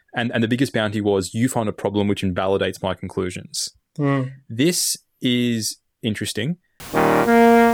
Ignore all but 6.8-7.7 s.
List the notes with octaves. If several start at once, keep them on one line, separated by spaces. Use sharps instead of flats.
A#2 D#3 G3 C#4
A#3